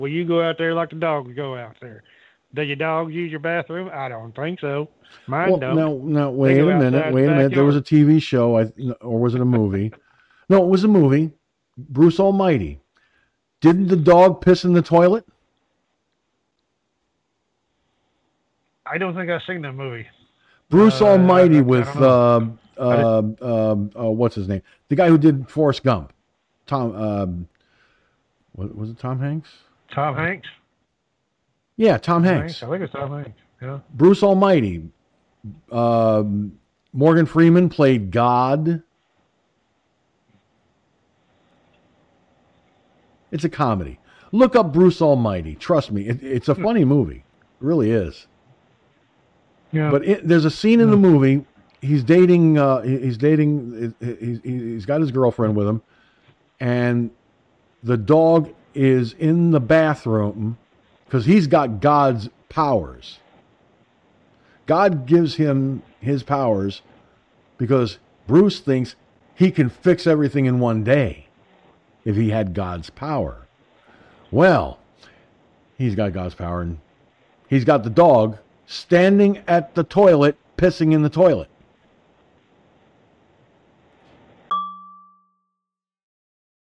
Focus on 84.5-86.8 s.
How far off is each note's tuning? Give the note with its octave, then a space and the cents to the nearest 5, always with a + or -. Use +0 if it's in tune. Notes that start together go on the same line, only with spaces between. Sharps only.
D6 -15